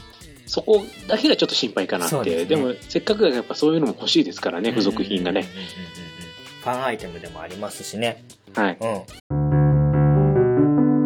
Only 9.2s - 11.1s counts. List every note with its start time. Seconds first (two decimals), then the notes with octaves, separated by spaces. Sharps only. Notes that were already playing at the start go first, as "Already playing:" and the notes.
9.30 D2
9.51 D2
9.72 D2
9.93 D2
10.15 G3
10.35 B2
10.57 D3
10.78 B3